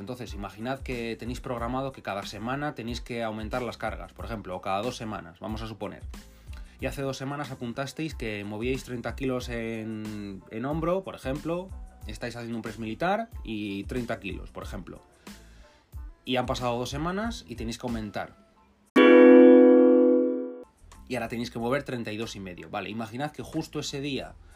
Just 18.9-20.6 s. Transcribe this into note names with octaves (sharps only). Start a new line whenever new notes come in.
C4 D#4 F4 G#4 B4